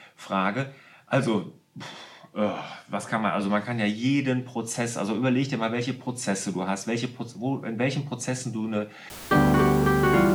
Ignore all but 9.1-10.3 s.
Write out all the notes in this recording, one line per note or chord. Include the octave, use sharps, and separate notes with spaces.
D2 D3 G3 B3 D4 G4
F#4
G4
G4
F#4
E3 G3 F4